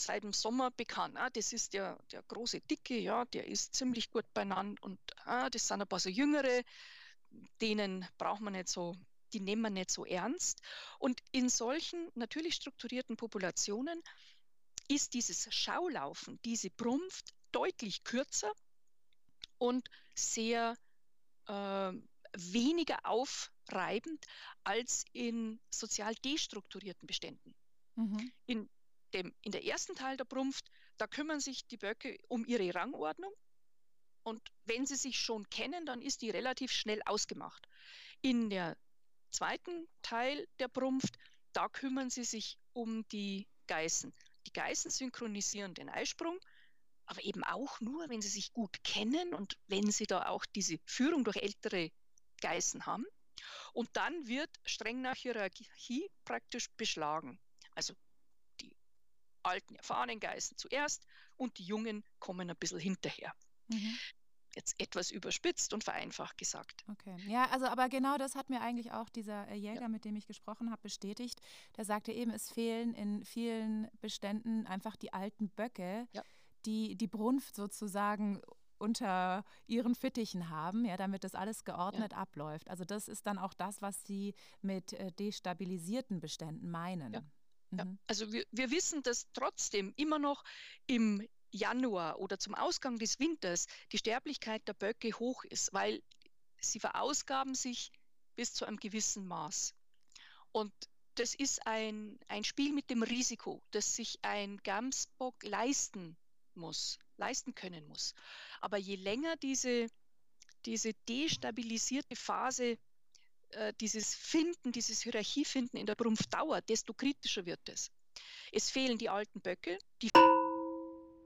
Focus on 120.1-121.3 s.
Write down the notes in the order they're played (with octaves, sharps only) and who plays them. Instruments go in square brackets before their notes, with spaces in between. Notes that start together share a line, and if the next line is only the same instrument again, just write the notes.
[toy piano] E4 C5 A#5 B5